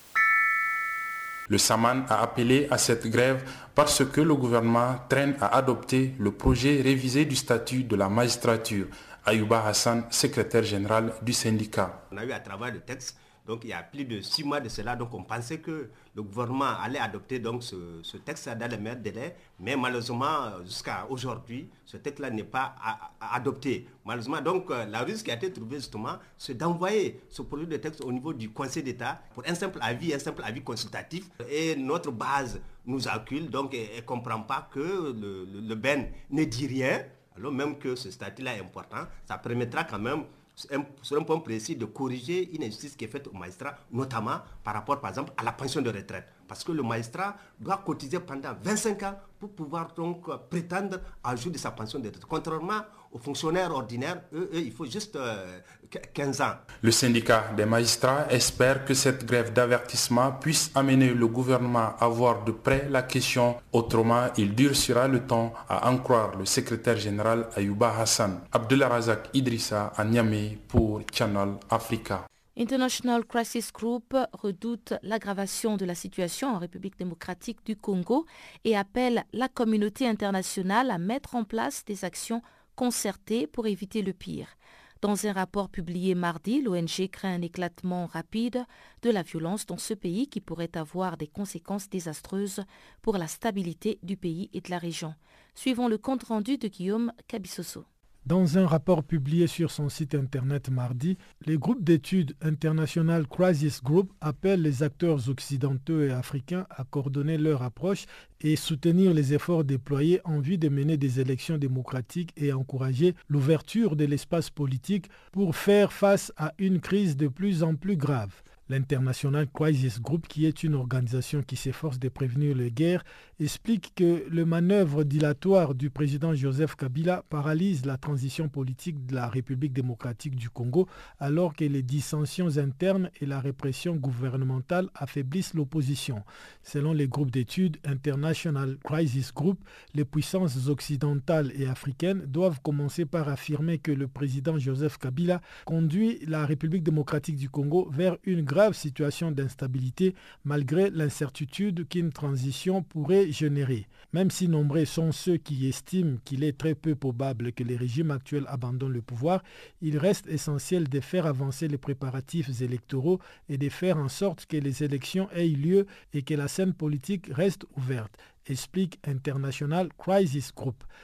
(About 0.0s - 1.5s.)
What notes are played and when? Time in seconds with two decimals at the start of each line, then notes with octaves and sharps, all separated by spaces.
0.15 E6 A6 B6 C#7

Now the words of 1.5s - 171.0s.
Le Saman a appelé à cette grève parce que le gouvernement traîne à adopter le projet révisé du statut de la magistrature. Ayouba Hassan, secrétaire général du syndicat. On a eu à travers le texte donc il y a plus de six mois de cela, donc on pensait que le gouvernement allait adopter donc ce, texte dans les meilleurs délais, mais malheureusement jusqu'à aujourd'hui, ce texte-là n'est pas adopté. Malheureusement, donc euh, la ruse qui a été trouvée justement, c'est d'envoyer ce projet de texte au niveau du Conseil d'État pour un simple avis, un simple avis consultatif. Et notre base nous accule, donc elle ne comprend pas que le, BEN ne dit rien, alors même que ce statut-là est important, ça permettra quand même sur un point précis, de corriger une injustice qui est faite au magistrat, notamment par rapport, par exemple, à la pension de retraite. Parce que le magistrat doit cotiser pendant 25 ans pour pouvoir donc prétendre à jour de sa pension de retraite. Contrairement aux fonctionnaires ordinaires, eux, il faut juste 15 euh, ans. Le syndicat des magistrats espère que cette grève d'avertissement puisse amener le gouvernement à voir de près la question. Autrement, il durcira le temps à en croire le secrétaire général Ayouba Hassan. Abdullah Razak Idrissa à Niamey pour Channel Africa. International Crisis Group redoute l'aggravation de la situation en République démocratique du Congo et appelle la communauté internationale à mettre en place des actions concertées pour éviter le pire. Dans un rapport publié mardi, l'ONG craint un éclatement rapide de la violence dans ce pays qui pourrait avoir des conséquences désastreuses pour la stabilité du pays et de la région. Suivons le compte rendu de Guillaume Cabissoso. Dans un rapport publié sur son site internet mardi, les groupes d'études International Crisis Group appellent les acteurs occidentaux et africains à coordonner leur approche et soutenir les efforts déployés en vue de mener des élections démocratiques et encourager l'ouverture de l'espace politique pour faire face à une crise de plus en plus grave. L'International Crisis Group, qui est une organisation qui s'efforce de prévenir les guerres, explique que le manœuvre dilatoire du président Joseph Kabila paralyse la transition politique de la République démocratique du Congo alors que les dissensions internes et la répression gouvernementale affaiblissent l'opposition. Selon les groupes d'études International Crisis Group, les puissances occidentales et africaines doivent commencer par affirmer que le président Joseph Kabila conduit la République démocratique du Congo vers une grave situation d'instabilité malgré l'incertitude qu'une transition pourrait générer. Même si nombreux sont ceux qui estiment qu'il est très peu probable que les régimes actuels abandonnent le pouvoir, il reste essentiel de faire avancer les préparatifs électoraux et de faire en sorte que les élections aient lieu et que la scène politique reste ouverte explique International Crisis Group.